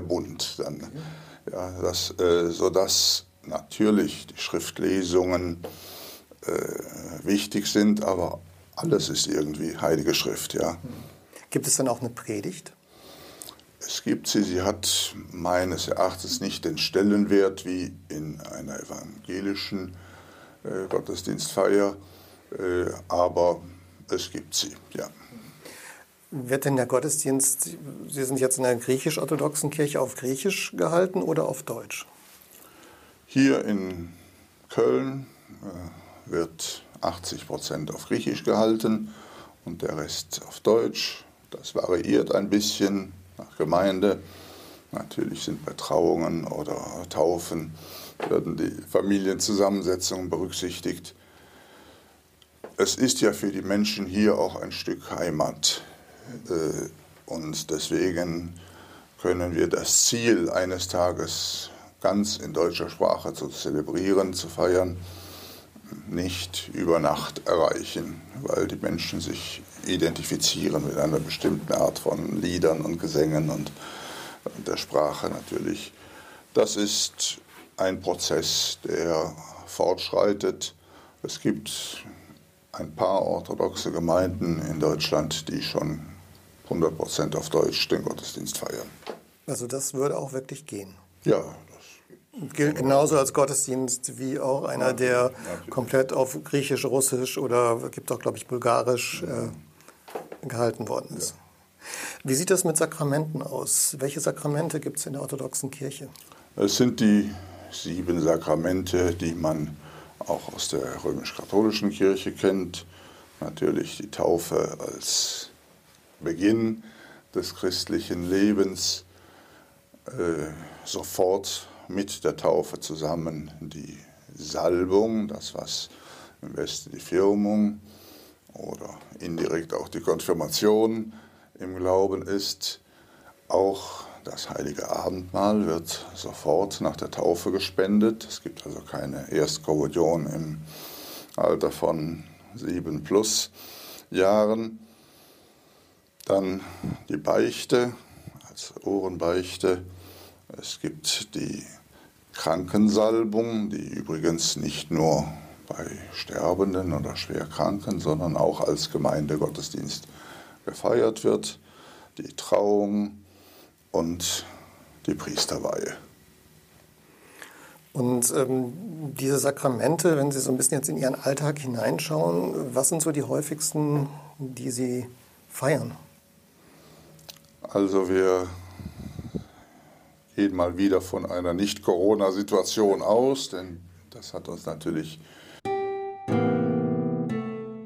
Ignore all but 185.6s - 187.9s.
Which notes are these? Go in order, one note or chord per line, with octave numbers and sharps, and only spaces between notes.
G4
A2 C3 E3 A#3 B3
A3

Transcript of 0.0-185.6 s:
bunt dann. Ja, das, äh, sodass natürlich die Schriftlesungen äh, wichtig sind, aber alles ist irgendwie Heilige Schrift, ja. Gibt es dann auch eine Predigt? Es gibt sie, sie hat meines Erachtens nicht den Stellenwert wie in einer evangelischen äh, Gottesdienstfeier, aber es gibt sie, ja. Wird denn der Gottesdienst, Sie sind jetzt in der griechisch-orthodoxen Kirche, auf Griechisch gehalten oder auf Deutsch? Hier in Köln äh, wird 80 Prozent auf Griechisch gehalten und der Rest auf Deutsch. Das variiert ein bisschen nach Gemeinde. Natürlich sind bei Trauungen oder Taufen werden die Familienzusammensetzungen berücksichtigt. Es ist ja für die Menschen hier auch ein Stück Heimat. Äh, und deswegen können wir das Ziel eines Tages ganz in deutscher Sprache zu zelebrieren, zu feiern, nicht über Nacht erreichen, weil die Menschen sich identifizieren mit einer bestimmten Art von Liedern und Gesängen und der Sprache natürlich. Das ist ein Prozess, der fortschreitet. Es gibt ein paar orthodoxe Gemeinden in Deutschland, die schon 100% auf Deutsch den Gottesdienst feiern. Also das würde auch wirklich gehen. Ja, Gilt genauso als Gottesdienst wie auch einer, der komplett auf Griechisch, Russisch oder gibt auch, glaube ich, Bulgarisch äh, gehalten worden ist. Wie sieht das mit Sakramenten aus? Welche Sakramente gibt es in der orthodoxen Kirche? Es sind die sieben Sakramente, die man auch aus der römisch-katholischen Kirche kennt. Natürlich die Taufe als Beginn des christlichen Lebens, äh, sofort mit der Taufe zusammen die Salbung, das was im Westen die Firmung oder indirekt auch die Konfirmation im Glauben ist. Auch das heilige Abendmahl wird sofort nach der Taufe gespendet. Es gibt also keine Erstkommunion im Alter von sieben plus Jahren. Dann die Beichte als Ohrenbeichte. Es gibt die Krankensalbung, die übrigens nicht nur bei Sterbenden oder Schwerkranken, sondern auch als Gemeindegottesdienst gefeiert wird, die Trauung und die Priesterweihe. Und ähm, diese Sakramente, wenn Sie so ein bisschen jetzt in Ihren Alltag hineinschauen, was sind so die häufigsten, die Sie feiern? Also wir gehen mal wieder von einer Nicht-Corona-Situation aus, denn das hat uns natürlich